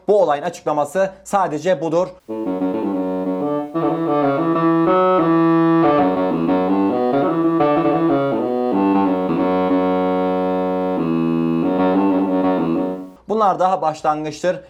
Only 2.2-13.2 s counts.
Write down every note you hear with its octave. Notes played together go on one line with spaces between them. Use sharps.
A2
F#2
F#2
A2
G2
F#2
F#2
D3
E3
D3
E3
D3
C#3
E3
E3
F#3
E3
D3
F#2
F#2
E2
F#2
G2
B2
C#3
F#3
E3
E3
D3
E3
D3
E3
C#3
A2
B2
G2
G2
F#2
E2
F#2
F#2
E2
F#2
F#2
G2
F#2
G2
F#2
F#2
E2
F#2